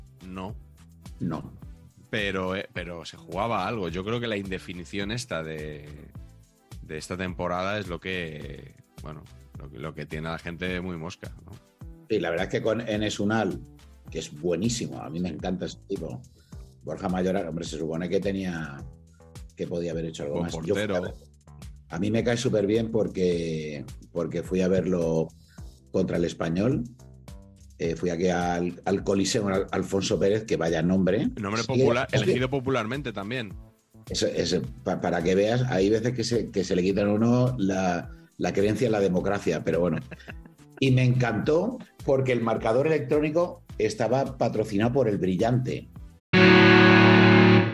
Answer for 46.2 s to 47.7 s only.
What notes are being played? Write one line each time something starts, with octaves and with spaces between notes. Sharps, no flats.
A2 F#3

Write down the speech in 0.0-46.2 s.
No. No. Pero, eh, pero se jugaba algo. Yo creo que la indefinición esta de, de esta temporada es lo que... Bueno, lo, que- lo que tiene a la gente muy mosca. ¿no? Sí, la verdad es que con Enes Unal, que es buenísimo, a mí me encanta ese tipo. Borja Mayoral, hombre, se supone que tenía que podía haber hecho algo más. Yo a ver- a mí me cae súper bien porque, porque fui a verlo contra el español. Eh, fui aquí al, al Coliseo Al- Alfonso Pérez, que vaya nombre. Nombre popular, elegido popularmente también. Eso- eso, pa- para que veas, hay veces que se, que se le quitan a uno la, la creencia en la democracia, pero bueno. Y me encantó porque el marcador electrónico estaba patrocinado por el brillante.